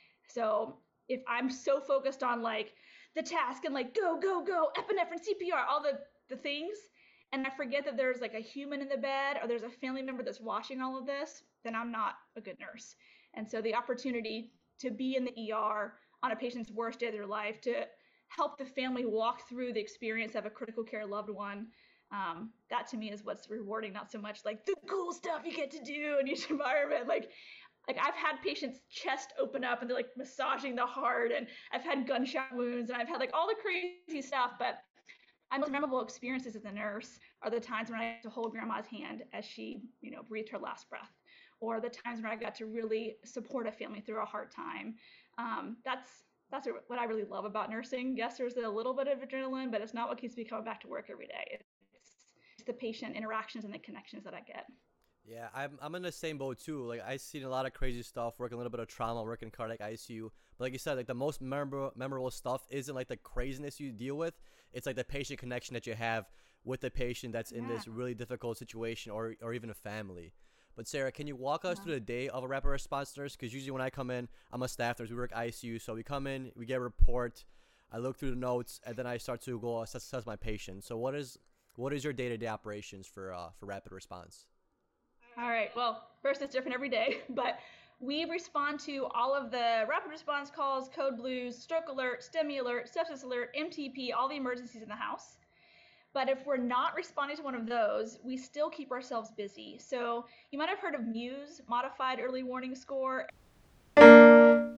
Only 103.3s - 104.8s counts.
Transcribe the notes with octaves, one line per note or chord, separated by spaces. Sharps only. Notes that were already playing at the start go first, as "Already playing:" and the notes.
A#3 D4